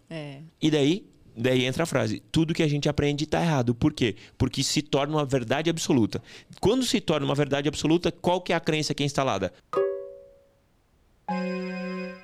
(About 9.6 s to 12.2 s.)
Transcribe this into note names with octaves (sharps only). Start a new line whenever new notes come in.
G4 B4 C#5 D#6
F#3 C5 G#5 D#7